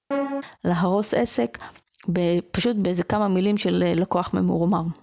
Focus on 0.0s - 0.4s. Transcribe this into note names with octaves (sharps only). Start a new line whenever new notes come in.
C#4